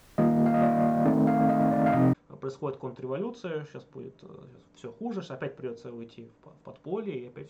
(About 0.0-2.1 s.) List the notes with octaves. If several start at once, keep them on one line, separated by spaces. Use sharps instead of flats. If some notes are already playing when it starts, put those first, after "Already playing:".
D#3 G3 A#3 F4 D#5
F5
D#5
D5
D#3 A3 C4 D#4 D5
F5
D#5
D5
F5
C3 F3 C4 D#4 D#5